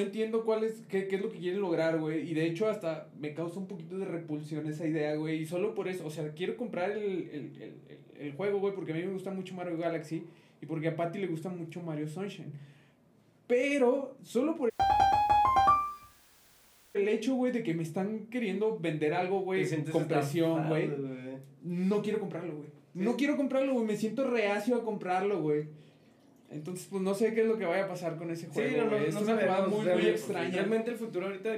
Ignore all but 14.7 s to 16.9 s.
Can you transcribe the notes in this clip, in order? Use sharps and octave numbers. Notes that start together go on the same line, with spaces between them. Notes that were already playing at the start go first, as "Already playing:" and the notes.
G5
G#5
G5
G#5
G#5
C6
G5
D6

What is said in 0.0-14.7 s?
entiendo cuál es, qué, qué es lo que quieren lograr, güey. Y de hecho hasta me causa un poquito de repulsión esa idea, güey. Y solo por eso, o sea, quiero comprar el, el, el, el- el juego, güey, porque a mí me gusta mucho Mario Galaxy y porque a Patty le gusta mucho Mario Sunshine. Pero solo por